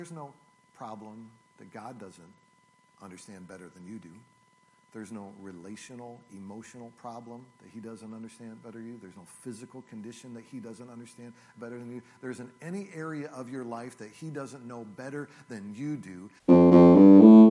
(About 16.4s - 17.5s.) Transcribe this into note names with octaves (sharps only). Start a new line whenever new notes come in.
F2
F2
G2
A2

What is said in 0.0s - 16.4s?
There's no problem that God doesn't understand better than you do. There's no relational, emotional problem that he doesn't understand better than you. There's no physical condition that he doesn't understand better than you. There isn't any area of your life that he doesn't know better than you do.